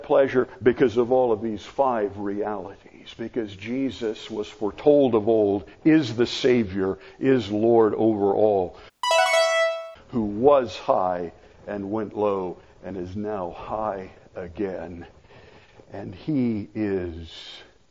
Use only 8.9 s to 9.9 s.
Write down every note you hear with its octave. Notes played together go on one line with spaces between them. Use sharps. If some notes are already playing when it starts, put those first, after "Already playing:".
B5
E5
F#5
C#6
E5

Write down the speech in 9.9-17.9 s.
who was high and went low and is now high again. And He is